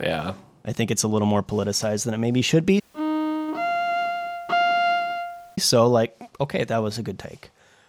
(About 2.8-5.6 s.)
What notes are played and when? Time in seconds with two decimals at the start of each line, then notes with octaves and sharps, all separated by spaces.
2.96 D#4
3.56 F5
4.49 F5